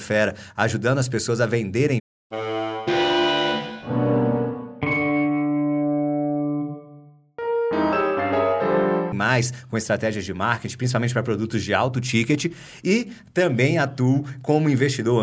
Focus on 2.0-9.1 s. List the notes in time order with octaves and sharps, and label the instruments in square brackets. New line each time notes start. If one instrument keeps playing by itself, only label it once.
[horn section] A2
[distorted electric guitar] D2 [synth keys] F4 [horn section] B4 G5
[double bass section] B2 D3 G3 A#3 B3 C#4
[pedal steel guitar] D3 C#6
[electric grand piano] A#4
F2 G#3 D#4 E4
G4 G#4 C#5 E6 G6 E7
G2 C#4 F5 A6 C7
G#4 A#4 C#5 E5 G#5
D3 F3 G3 A4 C5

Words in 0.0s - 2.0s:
Fera, ajudando as pessoas a venderem